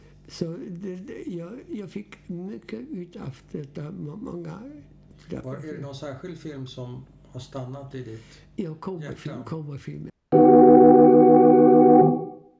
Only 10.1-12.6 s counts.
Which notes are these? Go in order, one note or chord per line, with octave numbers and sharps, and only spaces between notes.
D#3 B3 F#4 G4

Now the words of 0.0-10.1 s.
Så det, det, jag, jag fick mycket ut av detta. må- Många... Var, är det någon särskild film som har stannat i ditt Ja, cowboyfilmen.